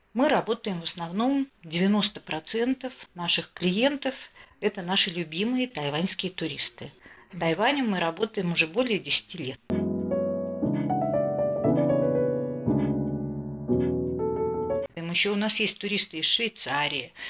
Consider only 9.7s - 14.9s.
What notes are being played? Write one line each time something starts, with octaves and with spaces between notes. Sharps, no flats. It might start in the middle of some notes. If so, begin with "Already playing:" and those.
Already playing: F#2 E3 G#3 B3
C#5
C#3 E3 G#3 D4
F#5
E5
D5
D5
D5
C#3 E3 B3 D4 E5
D5
C#5
B4
B4
D2 C#3 G#3 D4
E2 B2 F#3 C#4
A4
A4
A4
C#5